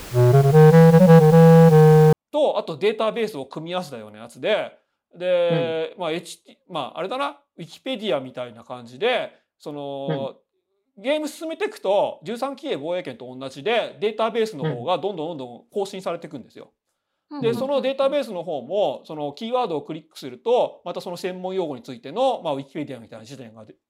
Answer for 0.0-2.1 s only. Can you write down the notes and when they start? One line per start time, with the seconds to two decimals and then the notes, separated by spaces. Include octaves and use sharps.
0.13 B2
0.33 C#3
0.43 C#3
0.52 D#3
0.72 E3
0.92 E3
1.00 F#3
1.07 E3
1.20 D#3
1.32 E3
1.70 D#3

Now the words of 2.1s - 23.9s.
と、あとデータベースを組み合わせたようなやつで、で、うん、まあ、HT、まあ、あれだな、ウィキペディアみたいな感じで、その、うん、ゲーム進めていくと、13期兵防衛権と同じで、データベースの方がどんどんどんどん更新されていくんですよ。で、そのデータベースの方も、そのキーワードをクリックすると、またその専門用語についての、まあ、ウィキペディアみたいな辞典が、